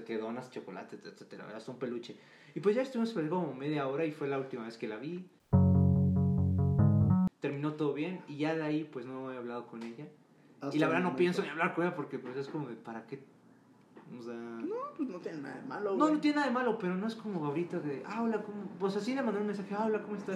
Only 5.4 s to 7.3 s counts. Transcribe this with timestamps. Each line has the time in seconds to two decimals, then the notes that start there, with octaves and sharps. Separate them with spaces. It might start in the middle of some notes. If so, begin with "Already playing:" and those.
5.53 F#2 C#3 F#3
5.75 C#3
5.96 F#2
6.16 C#3
6.38 F#2
6.58 C#3
6.79 G#2 D3 G#3
7.01 F#2
7.10 F#3